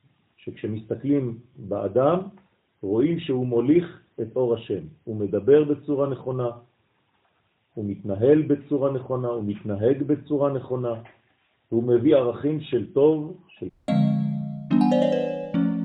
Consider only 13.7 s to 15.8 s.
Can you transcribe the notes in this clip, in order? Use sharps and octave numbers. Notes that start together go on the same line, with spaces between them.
D3 F3 G#3 C4 D#5 F5
E3 G3 B3 D4
F#5 G#5
C5 D5
C#5 D#5
B4 C#5
F3 A3 C#4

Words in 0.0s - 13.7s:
שכשמסתכלים באדם, רואים שהוא מוליך את אור השם. הוא מדבר בצורה נכונה, הוא מתנהל בצורה נכונה, הוא מתנהג בצורה נכונה, הוא מביא ערכים של טוב, של